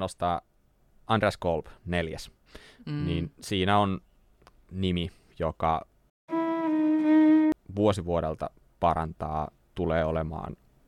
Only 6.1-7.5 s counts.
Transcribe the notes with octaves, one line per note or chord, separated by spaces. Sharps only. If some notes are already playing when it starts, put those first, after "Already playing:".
E4
D#4
D#4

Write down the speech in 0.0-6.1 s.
nostaa Andreas Kolb, neljäs. Mm. Niin siinä on nimi, joka